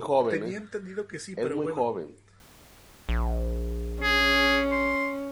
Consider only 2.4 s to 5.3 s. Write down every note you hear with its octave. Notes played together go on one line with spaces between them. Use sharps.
A#1
C#4 G#4
C6